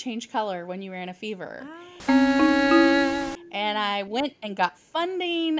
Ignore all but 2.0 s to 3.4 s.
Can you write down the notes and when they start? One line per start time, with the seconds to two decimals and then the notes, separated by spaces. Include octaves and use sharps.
2.08 C4 C#4
2.40 D#4
2.71 E4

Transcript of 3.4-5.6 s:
And I went and got funding.